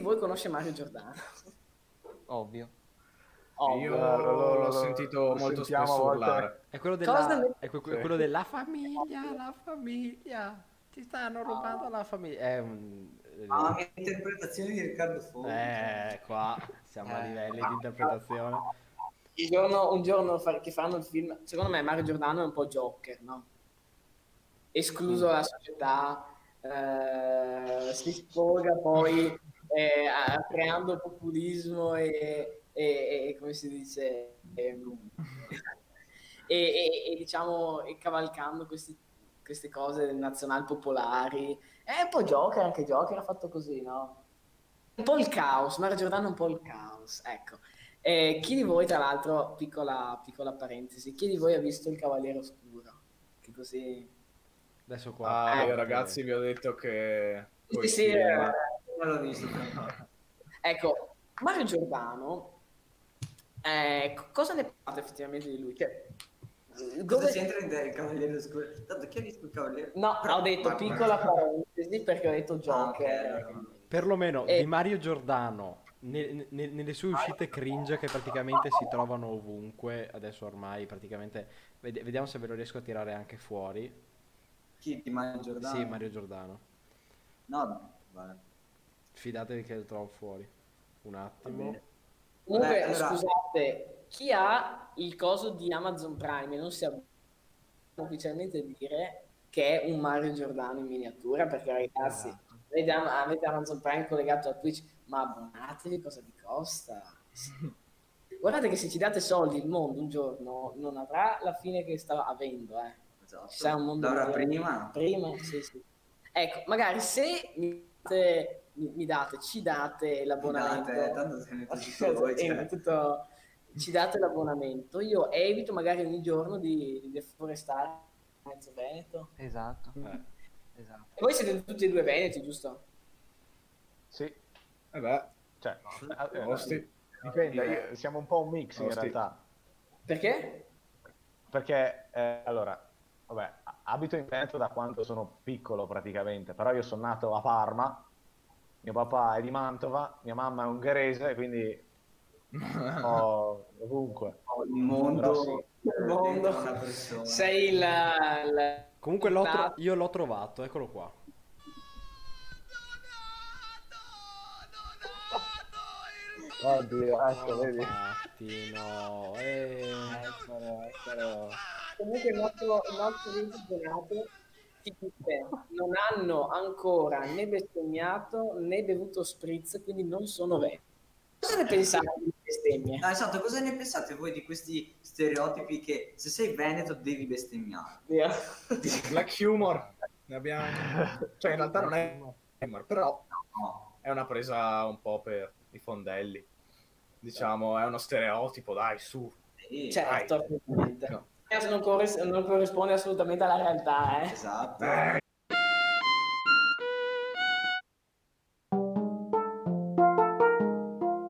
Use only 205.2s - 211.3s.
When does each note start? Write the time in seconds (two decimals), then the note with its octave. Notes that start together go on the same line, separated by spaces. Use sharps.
205.51 F5
206.04 C6
206.47 F6
206.81 B4
207.37 F#5
208.72 G3
208.96 G#3
209.33 A4
209.66 F3
209.98 F4
210.18 A4
210.40 A#4
210.60 G#3
211.01 F4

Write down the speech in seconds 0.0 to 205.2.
voi conosce Mario Giordano? Ovvio. Oh, Io Lo- lo- l'ho sentito lo molto a spesso urlare. È quello della, è que- Sì. quello della famiglia, la famiglia. Ti stanno rubando la famiglia. È un... Ah, che interpretazione di Riccardo Fogli. Eh, qua siamo a Eh. livelli di interpretazione. un giorno, un giorno far- che fanno il film, secondo me Mario Giordano è un po' Joker, no? Escluso la società, eh, si sfoga poi eh, a- creando populismo e, e- e- come si dice e, e- e, diciamo e cavalcando questi- queste cose nazionali popolari è un po' Joker anche Joker ha fatto così no? un po' il caos Mario Giordano è un po' il caos ecco Eh, chi di voi tra l'altro piccola, piccola parentesi chi di voi ha visto il Cavaliere Oscuro che così Adesso qua. Ah, Eh, io ragazzi vi ho detto che... sì, sì, film- eh, Non l'ho visto. Ecco, Mario Giordano, eh, co- cosa ne pensate effettivamente di lui? Cioè, Dove dove... c'entra in te il Cavaliere Oscuro? Tanto chi ha visto il Cavaliere? No, ho detto Ma- piccola parentesi perché ho detto Ah, Joker. ok, allora. Perlomeno Eh. di Mario Giordano, ne- ne- nelle sue uscite cringe che praticamente si trovano ovunque, adesso ormai praticamente, ved- vediamo se ve lo riesco a tirare anche fuori. Chi? Di Mario Giordano? Sì, Mario Giordano. No, no, vabbè. Fidatevi che lo trovo fuori. Un attimo. Comunque, Vabbè, allora- scusate, chi ha il coso di Amazon Prime non si ufficialmente dire che è un Mario Giordano in miniatura, perché ragazzi, Esatto. avete, avete Amazon Prime collegato a Twitch, ma abbonatevi, cosa vi costa? Guardate che se ci date soldi il mondo un giorno non avrà la fine che sta avendo, eh. Esatto. Ci sarà un mondo migliore. prima? Prima, sì, sì. Ecco, magari se mi date, mi, mi date ci date l'abbonamento, Date, tanto se ne tutto voi, cioè. tutto- ci date l'abbonamento, io evito magari ogni giorno di, di deforestare mezzo Veneto. Esatto, Eh. esatto. E voi siete tutti e due veneti, giusto? Sì, Eh beh, cioè, eh, eh, Osti. dipende, io- siamo un po' un mix in Osti. realtà. Perché? Perché, eh, allora, vabbè, abito in Veneto da quando sono piccolo praticamente, però io sono nato a Parma, mio papà è di Mantova, mia mamma è ungherese, quindi ho ovunque. Il mondo, sì. Il mondo. dentro una persona. Sei il... Comunque l'ho tro- io l'ho trovato, eccolo qua. Oddio, ecco, vedi? Infatti, no. eh. Eccolo, eccolo. Comunque il nostro, il nostro dice non hanno ancora né bestemmiato né bevuto spritz, quindi non sono veri. Cosa ne pensate di bestemmie? Ah, esatto, cosa ne pensate voi di questi stereotipi che se sei veneto devi bestemmiare? Black humor. Ne abbiamo... Cioè, in realtà non è humor, però No. è una presa un po' per i fondelli. Diciamo, è uno stereotipo, dai, su. Sì, Certo, Dai. No. Non, corris- non corrisponde assolutamente alla realtà, eh. Esatto. Eh,